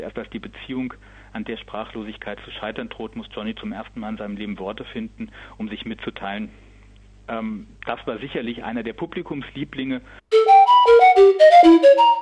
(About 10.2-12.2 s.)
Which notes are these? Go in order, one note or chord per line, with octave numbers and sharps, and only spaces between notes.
A4
G5
B5
A#4
F#5
G4
D#5
F5
E4
C#5
A#5